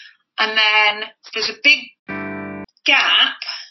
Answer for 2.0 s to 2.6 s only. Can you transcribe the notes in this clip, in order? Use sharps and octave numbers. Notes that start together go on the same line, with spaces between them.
G2 D3 A3 E4 G4